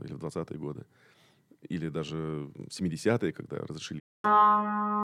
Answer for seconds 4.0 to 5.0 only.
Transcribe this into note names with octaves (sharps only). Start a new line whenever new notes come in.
G#3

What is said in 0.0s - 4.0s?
или в 20-е годы, или даже в 70-е, когда разрешили